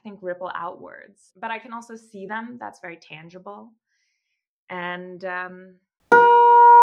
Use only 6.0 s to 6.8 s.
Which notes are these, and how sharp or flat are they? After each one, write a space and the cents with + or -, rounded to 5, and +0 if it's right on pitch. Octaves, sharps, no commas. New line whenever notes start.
A#4 +35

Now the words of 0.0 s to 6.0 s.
think ripple outwards. But I can also see them. That's very tangible. And um